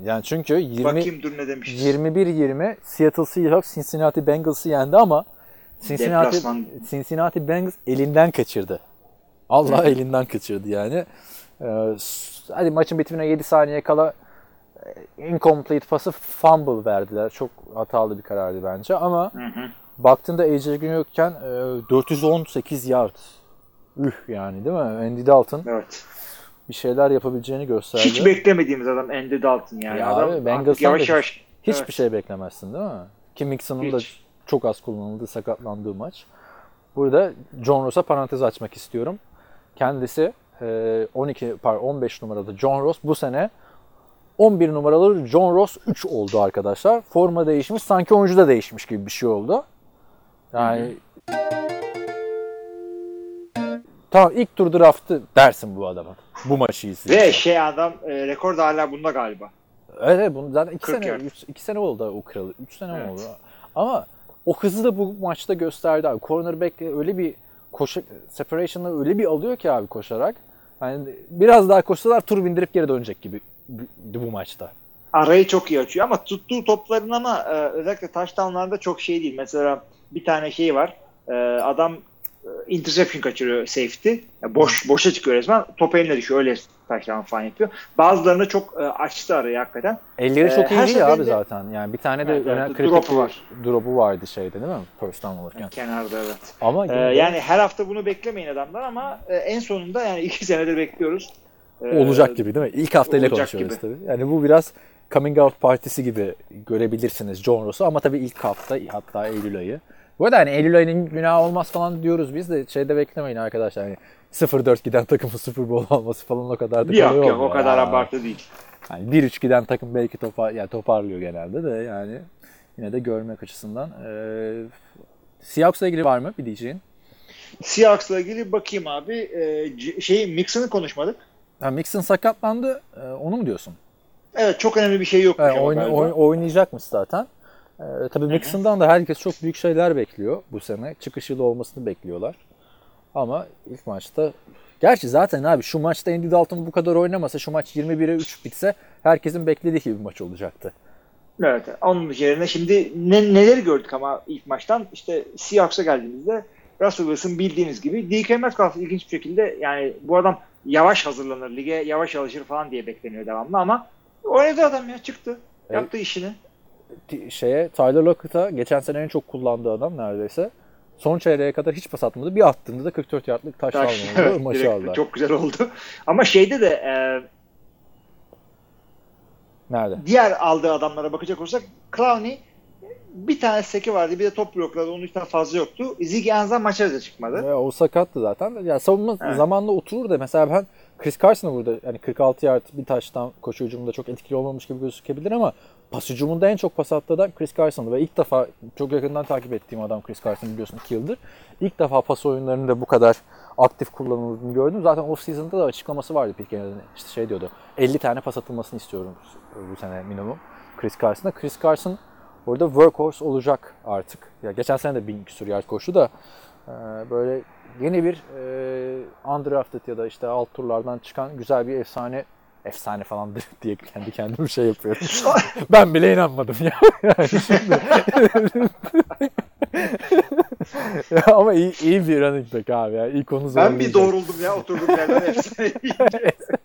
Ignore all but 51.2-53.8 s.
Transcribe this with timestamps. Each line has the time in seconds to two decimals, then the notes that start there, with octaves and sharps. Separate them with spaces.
51.28 F4
51.32 D#4 G4
51.51 D#4 G4
51.69 F4 A4
51.82 G4 A#4
51.94 F4 A4
52.07 F4 A4
53.56 A#3 D4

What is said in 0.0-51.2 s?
Yani çünkü 20 bakayım dur ne demişiz. 21-20 Seattle Seahawks Cincinnati Bengals'ı yendi ama Cincinnati Deplasman. Cincinnati Bengals elinden kaçırdı. Allah elinden kaçırdı yani. Ee, hadi maçın bitimine 7 saniye kala e, incomplete pası fumble verdiler. Çok hatalı bir karardı bence ama Hı hı. baktığında AJ Green yokken e, 418 yard. Üh yani değil mi? Andy Dalton Evet. Bir şeyler yapabileceğini gösterdi. Hiç beklemediğimiz adam Andy Dalton yani. Ya adam abi, Bengals'tan yavaş yavaş. Hiçbir Evet. şey beklemezsin değil mi? Kim Mixon'un da çok az kullanıldığı, sakatlandığı maç. Burada John Ross'a parantez açmak istiyorum. Kendisi e, 12 pardon 15 numaralı John Ross bu sene 11 numaralı John Ross 3 oldu arkadaşlar. Forma değişmiş sanki oyuncu da değişmiş gibi bir şey oldu. Yani